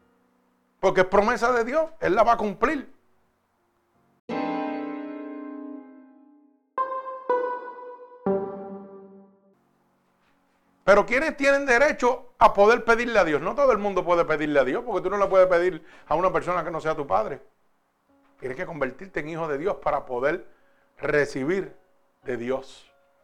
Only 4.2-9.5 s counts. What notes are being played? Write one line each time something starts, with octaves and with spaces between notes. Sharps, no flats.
C4 D4 D#4 G#4 A4 B4
C5
B4
G3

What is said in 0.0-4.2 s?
Porque es promesa de Dios, Él la va a cumplir.